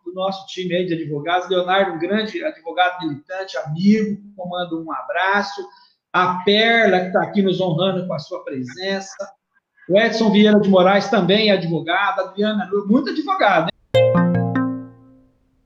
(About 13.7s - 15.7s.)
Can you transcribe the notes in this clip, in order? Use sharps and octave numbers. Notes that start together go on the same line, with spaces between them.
A#2 C5
F3 C4
A#2
C4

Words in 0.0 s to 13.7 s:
do nosso time aí de advogados, Leonardo, um grande advogado militante, amigo, comando um abraço, a Perla, que está aqui nos honrando com a sua presença, o Edson Vieira de Moraes também é advogado, Adriana, muito advogado,